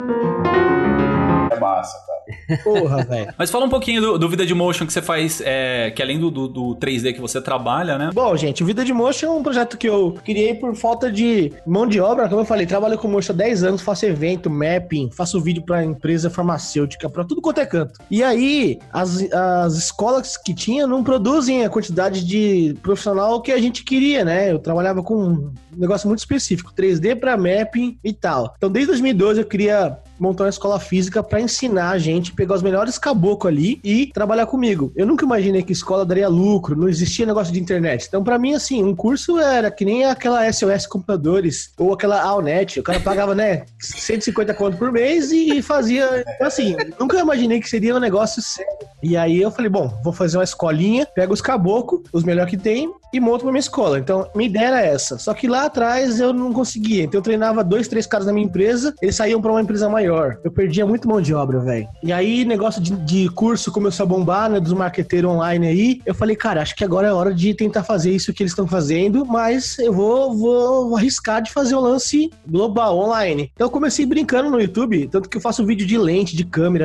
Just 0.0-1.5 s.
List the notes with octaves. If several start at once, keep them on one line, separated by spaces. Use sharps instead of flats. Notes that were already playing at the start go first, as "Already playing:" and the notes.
Already playing: B3
A#3
F3
F2
F4
F3 F#4
C#3
C#2
C#3
F2
F3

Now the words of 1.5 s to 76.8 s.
É massa, cara. Porra, velho. Mas fala um pouquinho do, do Vida de Motion que você faz, é, que além do, do, do 3D que você trabalha, né? Bom, gente, o Vida de Motion é um projeto que eu criei por falta de mão de obra, como eu falei, trabalho com motion há 10 anos, faço evento, mapping, faço vídeo pra empresa farmacêutica, pra tudo quanto é canto. E aí, as, as escolas que tinha não produzem a quantidade de profissional que a gente queria, né? Eu trabalhava com um negócio muito específico, 3D pra mapping e tal. Então, desde 2012 eu queria montar uma escola física pra ensinar a gente, pegar os melhores caboclos ali e trabalhar comigo. Eu nunca imaginei que escola daria lucro, não existia negócio de internet. Então, pra mim, assim, um curso era que nem aquela SOS Computadores ou aquela Alnet. O cara pagava, né, 150 conto por mês e fazia. Assim, nunca imaginei que seria um negócio sério. E aí eu falei, bom, vou fazer uma escolinha, pego os caboclos, os melhores que tem, e monto pra minha escola. Então, minha ideia era essa. Só que lá atrás eu não conseguia. Então eu treinava dois, três caras na minha empresa, eles saíam pra uma empresa maior. Eu perdia muito mão de obra, velho. E aí, negócio de, de curso começou a bombar, né? Dos marqueteiros online aí. Eu falei, cara, acho que agora é hora de tentar fazer isso que eles estão fazendo, mas eu vou, vou, vou arriscar de fazer o lance global, online. Então eu comecei brincando no YouTube, tanto que eu faço vídeo de lente, de câmera,